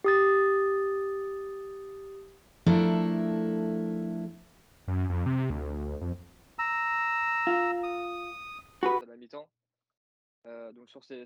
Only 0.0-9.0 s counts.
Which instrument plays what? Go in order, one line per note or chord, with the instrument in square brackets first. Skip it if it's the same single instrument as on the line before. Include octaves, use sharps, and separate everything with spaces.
[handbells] G4 D#6 A6
[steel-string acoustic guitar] F3 A3 D4 E4 A4 A#4
[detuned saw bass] F#2
F2
C3
D2
F2
[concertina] A#5 E6
[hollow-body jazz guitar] F4
[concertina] D#6
[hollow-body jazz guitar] F#4 G4 B4